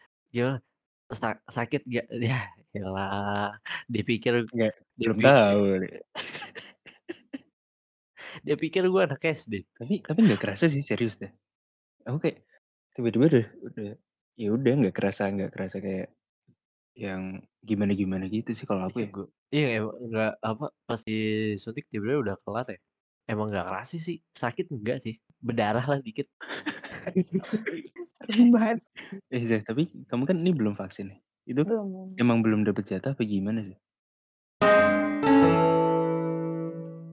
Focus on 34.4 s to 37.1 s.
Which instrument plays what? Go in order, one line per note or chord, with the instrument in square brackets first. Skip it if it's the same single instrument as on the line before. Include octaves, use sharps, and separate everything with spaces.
[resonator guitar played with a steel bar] G#3 C4
[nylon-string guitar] D4
[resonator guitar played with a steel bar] C#4 A4
[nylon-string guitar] E3